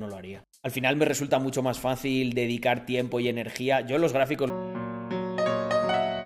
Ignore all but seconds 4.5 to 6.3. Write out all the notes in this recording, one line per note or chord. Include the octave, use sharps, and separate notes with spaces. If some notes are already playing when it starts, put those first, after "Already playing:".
Already playing: A#2 F#3 C#5
A#2
F#3
D#5
A#2 C#5
D#5
F#3
F#5
E5